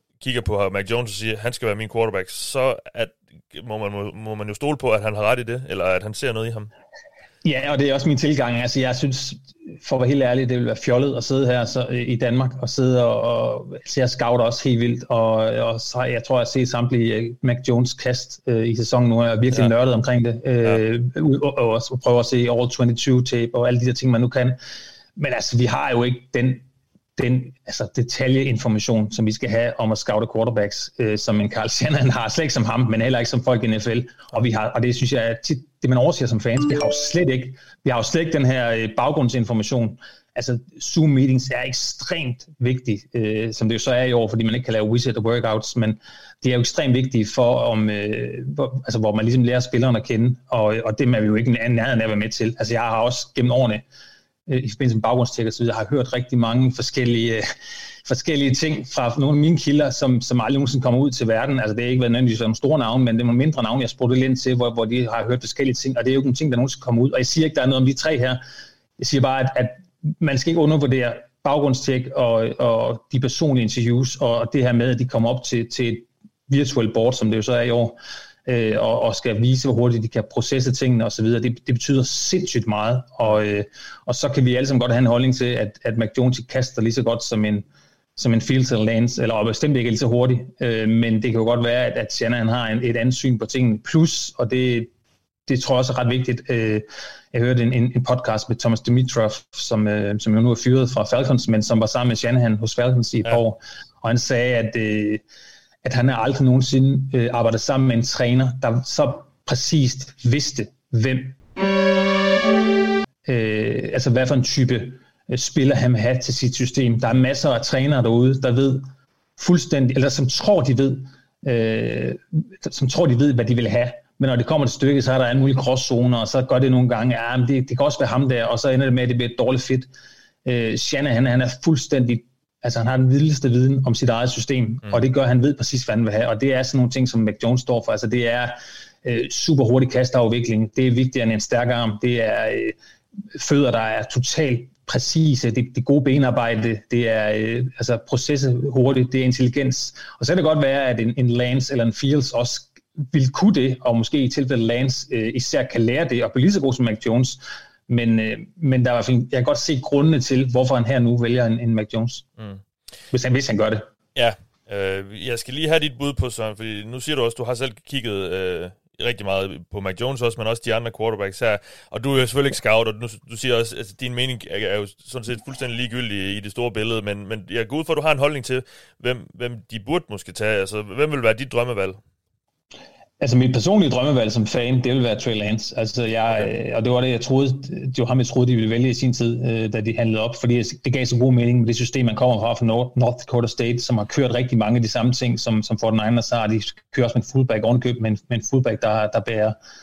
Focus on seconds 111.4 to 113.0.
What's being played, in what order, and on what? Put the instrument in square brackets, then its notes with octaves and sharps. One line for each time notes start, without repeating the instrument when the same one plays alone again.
[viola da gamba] G3 [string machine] C#5
[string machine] D5
[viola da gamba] A3 [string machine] G4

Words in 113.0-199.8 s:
øh, altså hvad for en type øh, spiller han vil have til sit system. Der er masser af trænere derude, der ved fuldstændig, eller som tror, de ved, øh, som tror, de ved, hvad de vil have. Men når det kommer til stykket, så er der alle mulige crosszoner, og så gør det nogle gange, ja, men det, det kan også være ham der, og så ender det med, at det bliver et dårligt fit. Øh, Shanna, han, han er fuldstændig Altså han har den vildeste viden om sit eget system, mm. og det gør, at han ved præcis, hvad han vil have. Og det er sådan nogle ting, som Mac Jones står for. Altså det er øh, super hurtig kastafvikling, det er vigtigere end en stærk arm, det er øh, fødder, der er totalt præcise, det, det gode benarbejde, det er øh, altså processe hurtigt, det er intelligens. Og så kan det godt være, at en, en Lance eller en Fields også vil kunne det, og måske i tilfælde Lance øh, især kan lære det, og blive lige så god som Mac Jones. Men, øh, men der er, jeg kan godt se grundene til, hvorfor han her nu vælger en, en Mac Jones. Mm. Hvis, han, hvis han gør det. Ja, øh, jeg skal lige have dit bud på sådan, fordi nu siger du også, du har selv kigget øh, rigtig meget på Mac Jones også, men også de andre quarterbacks her. Og du er jo selvfølgelig ikke scout, og du, du siger også, at altså, din mening er, er jo sådan set fuldstændig ligegyldig i det store billede, men, men jeg går ud for, at du har en holdning til, hvem, hvem de burde måske tage. Altså, hvem vil være dit drømmevalg? Altså mit personlige drømmevalg som fan, det vil være Trey Lance. Altså jeg, okay. Øh, og det var det, jeg troede, det var ham, jeg troede, de ville vælge i sin tid, øh, da de handlede op, fordi det gav så god mening med det system, man kommer fra fra North Dakota State, som har kørt rigtig mange af de samme ting, som, som Fortnite har. De kører også med en fullback ovenkøb, men med en fullback, der, der bærer